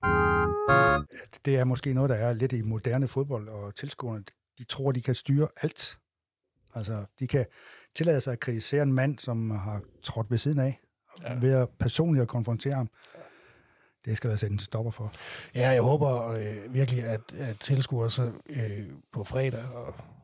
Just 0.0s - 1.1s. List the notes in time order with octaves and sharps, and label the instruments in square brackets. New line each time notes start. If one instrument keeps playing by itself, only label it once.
[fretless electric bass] E2 G2 C#3 [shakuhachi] G#4 [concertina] G5 C6 F6
[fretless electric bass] A#2 C#3 E3 [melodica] F4 C#5 [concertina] D#6
[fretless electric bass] D2